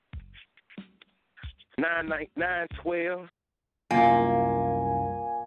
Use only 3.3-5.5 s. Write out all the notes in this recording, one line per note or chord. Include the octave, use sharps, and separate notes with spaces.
C2 F#2 A#3 F4 G#5